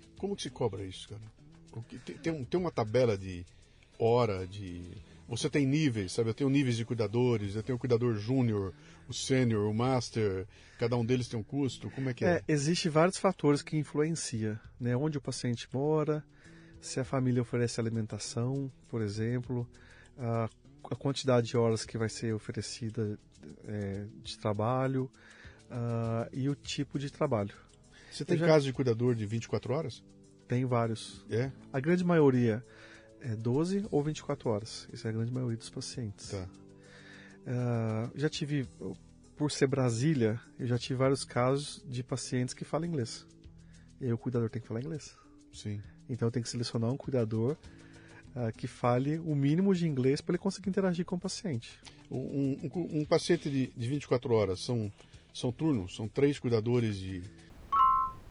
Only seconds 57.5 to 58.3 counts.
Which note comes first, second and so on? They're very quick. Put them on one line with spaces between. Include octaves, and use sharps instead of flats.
C#6 E6 C6